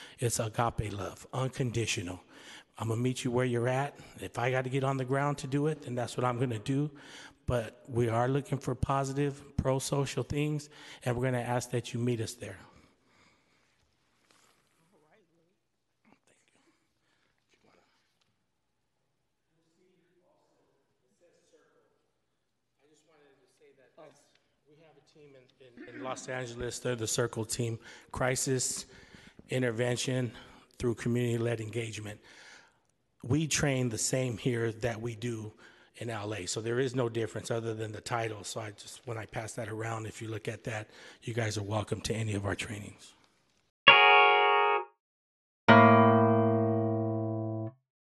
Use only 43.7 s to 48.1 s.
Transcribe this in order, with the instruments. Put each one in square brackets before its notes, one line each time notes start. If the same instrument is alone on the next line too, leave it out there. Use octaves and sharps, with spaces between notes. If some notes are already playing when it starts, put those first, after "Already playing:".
[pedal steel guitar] F#4 G#4 A#4 C#5
[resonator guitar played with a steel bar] A2 A#3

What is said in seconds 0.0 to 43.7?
it's agape love, unconditional. I'm going to meet you where you're at. If I got to get on the ground to do it, then that's what I'm going to do. But we are looking for positive, pro social things, and we're going to ask that you meet us there. team in, in, in, Los Angeles. They're the Circle team. Crisis intervention through community led engagement. We train the same here that we do in LA. So there is no difference other than the title. So I just, when I pass that around, if you look at that, you guys are welcome to any of our trainings.